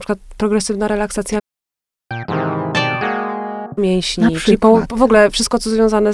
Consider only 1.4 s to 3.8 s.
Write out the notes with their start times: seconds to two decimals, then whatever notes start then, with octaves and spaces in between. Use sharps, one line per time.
2.11 A#2 G5
2.28 G#2 C3 D#3 E3
2.75 B2 D5 G5 A5
3.01 G#3 A#3 F#4 G#4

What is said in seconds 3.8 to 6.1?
mięśni, Na czyli po, przykład. w ogóle wszystko, co związane